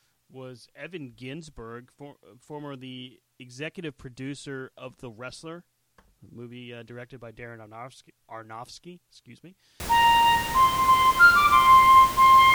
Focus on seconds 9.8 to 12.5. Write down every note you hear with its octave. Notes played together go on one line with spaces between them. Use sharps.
A#5
C6
C6
F6
D6
C6
C6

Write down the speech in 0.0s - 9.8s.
was Evan Ginzburg, for, former the executive producer of The Wrestler, movie uh, directed by Darren Aronofsky, Aronofsky excuse me,